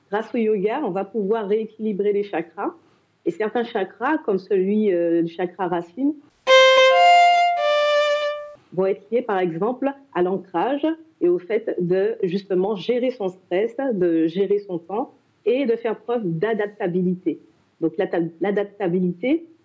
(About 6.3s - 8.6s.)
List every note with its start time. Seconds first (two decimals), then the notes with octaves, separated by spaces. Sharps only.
6.48 C5
6.93 F5
7.61 D5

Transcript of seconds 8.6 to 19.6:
vont être liés par exemple à l'ancrage et au fait de justement gérer son stress, de gérer son temps et de faire preuve d'adaptabilité. Donc l'adaptabilité,